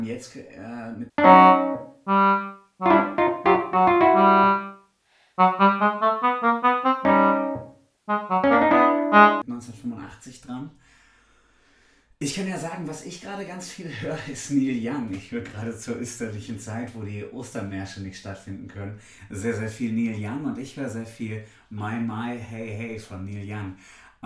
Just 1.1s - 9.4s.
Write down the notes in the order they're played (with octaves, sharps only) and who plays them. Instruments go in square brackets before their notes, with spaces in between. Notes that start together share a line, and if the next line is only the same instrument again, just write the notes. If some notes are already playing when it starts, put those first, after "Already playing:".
[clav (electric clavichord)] D4
[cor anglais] F#3 [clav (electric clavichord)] C#4 D#4
[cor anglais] G3
F#3
[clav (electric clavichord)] F4
[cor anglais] G3 [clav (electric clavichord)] D4 E4
[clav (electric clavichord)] D#4 F4
[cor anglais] F#3 [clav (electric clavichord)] F4 G4
[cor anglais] F#3 [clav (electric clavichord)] F#4
[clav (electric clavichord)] F4
E4 F#4
[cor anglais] G3
F#3
G3
G#3
A3
B3
A#3
B3
C4
[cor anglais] G3 [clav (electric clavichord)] C#4 D#4
[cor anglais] G#3
F#3
[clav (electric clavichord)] C#4
[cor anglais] A#3
[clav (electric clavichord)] D4
D#4
[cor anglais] B3 [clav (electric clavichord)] D4 E4
[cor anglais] G#3